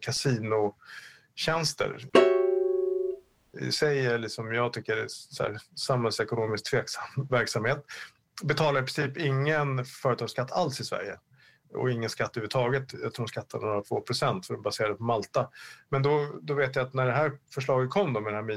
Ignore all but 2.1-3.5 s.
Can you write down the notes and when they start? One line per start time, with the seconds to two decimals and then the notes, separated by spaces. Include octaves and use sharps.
2.15 F#4 G4 C#5 E5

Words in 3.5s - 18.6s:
I sig är liksom, jag tycker det är så här, samhällsekonomiskt tveksam verksamhet. Betalar i princip ingen företagsskatt alls i Sverige och ingen skatt överhuvudtaget. Jag tror de skattar några få procent för att baserade på Malta. Men då, då vet jag att när det här förslaget kom då med den här